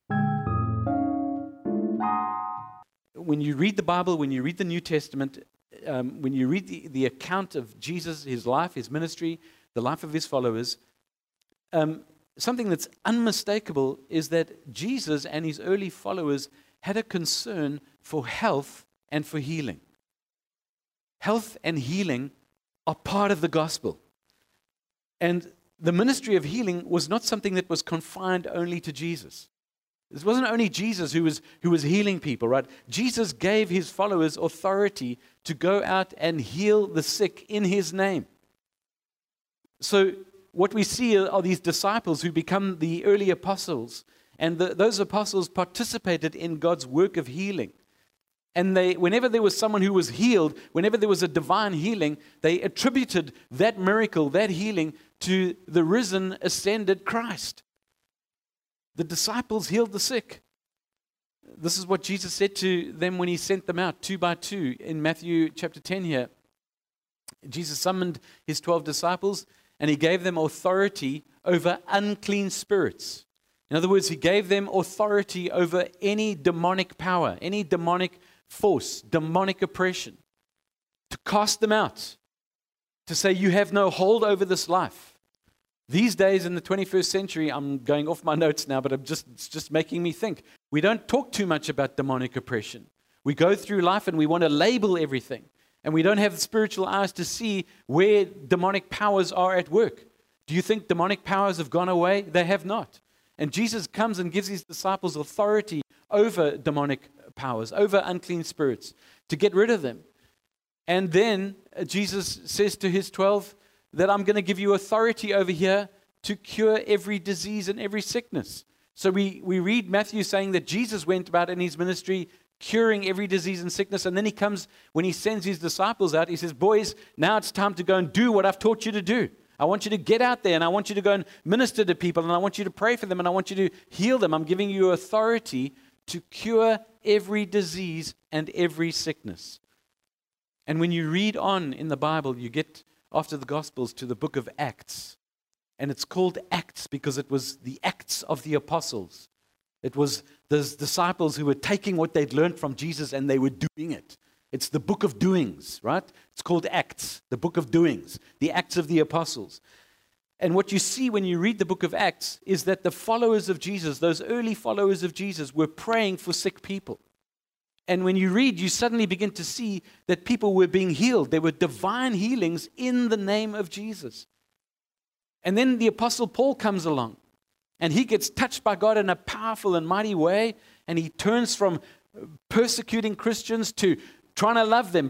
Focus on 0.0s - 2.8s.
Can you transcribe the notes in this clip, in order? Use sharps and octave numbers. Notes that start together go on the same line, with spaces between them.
A#2 D3 G#3 G5 E6 G#6
F2 A2 D#6
C#4 D#4 C#5 F5
G#3 A3 D4 E4 F4
F#5 G#5 A#5 C6 D#6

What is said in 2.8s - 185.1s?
when you read the Bible, when you read the New Testament, um, when you read the, the account of Jesus, his life, his ministry, the life of his followers, um, something that's unmistakable is that Jesus and his early followers had a concern for health and for healing. Health and healing are part of the gospel. And the ministry of healing was not something that was confined only to Jesus. This wasn't only Jesus who was, who was healing people, right? Jesus gave his followers authority to go out and heal the sick in his name. So, what we see are these disciples who become the early apostles, and the, those apostles participated in God's work of healing. And they, whenever there was someone who was healed, whenever there was a divine healing, they attributed that miracle, that healing, to the risen, ascended Christ. The disciples healed the sick. This is what Jesus said to them when he sent them out two by two in Matthew chapter 10 here. Jesus summoned his 12 disciples and he gave them authority over unclean spirits. In other words, he gave them authority over any demonic power, any demonic force, demonic oppression, to cast them out, to say, You have no hold over this life. These days in the 21st century, I'm going off my notes now, but I'm just, it's just making me think. We don't talk too much about demonic oppression. We go through life and we want to label everything. And we don't have spiritual eyes to see where demonic powers are at work. Do you think demonic powers have gone away? They have not. And Jesus comes and gives his disciples authority over demonic powers, over unclean spirits, to get rid of them. And then Jesus says to his 12 that I'm going to give you authority over here to cure every disease and every sickness. So we, we read Matthew saying that Jesus went about in his ministry curing every disease and sickness. And then he comes, when he sends his disciples out, he says, Boys, now it's time to go and do what I've taught you to do. I want you to get out there and I want you to go and minister to people and I want you to pray for them and I want you to heal them. I'm giving you authority to cure every disease and every sickness. And when you read on in the Bible, you get after the Gospels to the book of Acts. And it's called Acts because it was the Acts of the Apostles. It was those disciples who were taking what they'd learned from Jesus and they were doing it. It's the book of doings, right? It's called Acts, the book of doings, the Acts of the Apostles. And what you see when you read the book of Acts is that the followers of Jesus, those early followers of Jesus, were praying for sick people. And when you read, you suddenly begin to see that people were being healed. There were divine healings in the name of Jesus. And then the Apostle Paul comes along and he gets touched by God in a powerful and mighty way. And he turns from persecuting Christians to trying to love them.